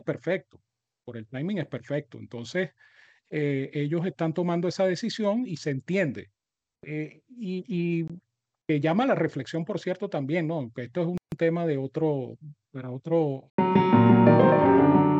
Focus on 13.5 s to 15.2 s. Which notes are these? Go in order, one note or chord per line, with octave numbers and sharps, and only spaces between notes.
F#3
F#3
A#2
F#3
D#3 D5
F#3 C5
D5
F#2 G4
D3 D4
F#3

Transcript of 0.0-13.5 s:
perfecto. Por el timing es perfecto. Entonces, eh, ellos están tomando esa decisión y se entiende. Eh, y, que llama la reflexión, por cierto, también, ¿no? Aunque esto es un tema de otro, para otro,